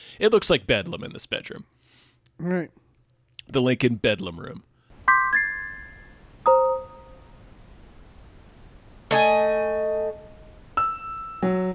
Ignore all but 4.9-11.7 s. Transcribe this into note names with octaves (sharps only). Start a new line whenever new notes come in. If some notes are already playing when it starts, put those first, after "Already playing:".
C6 D6 G6 B6
G#6 A6 C7
C5 A#5 D#6
A3 D#5 G#5
E6
F#3